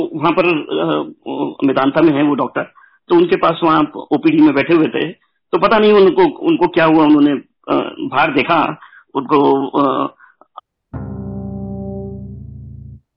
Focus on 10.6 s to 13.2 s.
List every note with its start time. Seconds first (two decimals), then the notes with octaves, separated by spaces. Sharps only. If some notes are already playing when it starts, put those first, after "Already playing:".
10.94 D2 G#2 C3 G3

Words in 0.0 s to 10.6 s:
वहाँ पर मेदांता में है वो डॉक्टर तो उनके पास वहाँ ओपीडी में बैठे हुए थे। तो पता नहीं उनको उनको क्या हुआ, उन्होंने बाहर देखा, उनको